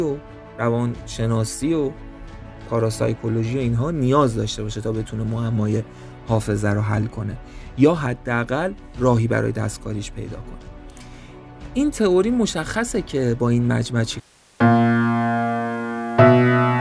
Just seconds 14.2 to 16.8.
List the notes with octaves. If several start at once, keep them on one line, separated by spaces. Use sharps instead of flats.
A#2
B2 E5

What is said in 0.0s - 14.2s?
و روانشناسی و پاراسایکولوژی و اینها نیاز داشته باشه تا بتونه معمای حافظه رو حل کنه یا حداقل راهی برای دستکاریش پیدا کنه. این تئوری مشخصه که با این مجمع چی